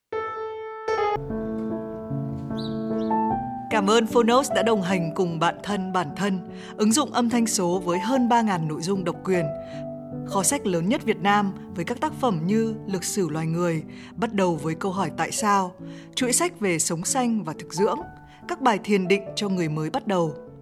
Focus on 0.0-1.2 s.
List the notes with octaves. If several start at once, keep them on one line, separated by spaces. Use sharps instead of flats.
A4
A4
G#4